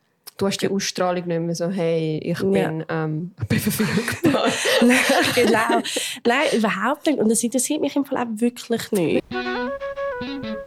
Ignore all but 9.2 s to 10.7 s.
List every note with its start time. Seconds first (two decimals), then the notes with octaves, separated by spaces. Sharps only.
9.32 B3 F#4
9.45 F#4
9.56 B4
9.67 C#5
9.80 C#5
9.96 C#5
10.12 B4
10.22 B3
10.27 C#4 B4
10.43 A3 C#5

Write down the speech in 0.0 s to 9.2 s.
Du hast die Ausstrahlung nicht mehr so, hey, ich bin, ähm, ich bin verfügbar. Genau. Nein, überhaupt nicht. Und das interessiert mich im Fall auch wirklich nicht.